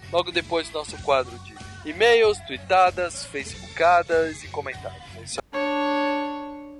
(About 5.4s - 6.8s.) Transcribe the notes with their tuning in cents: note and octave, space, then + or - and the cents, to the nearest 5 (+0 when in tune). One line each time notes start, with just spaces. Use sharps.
D4 +0 C#5 +0